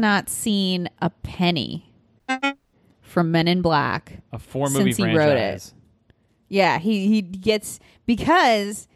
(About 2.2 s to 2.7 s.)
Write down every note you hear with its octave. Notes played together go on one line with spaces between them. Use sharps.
C4
C#4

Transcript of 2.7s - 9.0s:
from Men in Black a four movie since he wrote it. Yeah, he he gets because